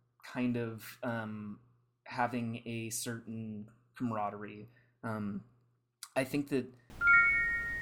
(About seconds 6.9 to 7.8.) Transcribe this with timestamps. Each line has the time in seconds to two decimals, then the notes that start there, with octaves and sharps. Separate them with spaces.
7.01 F6
7.07 C#7
7.13 A#6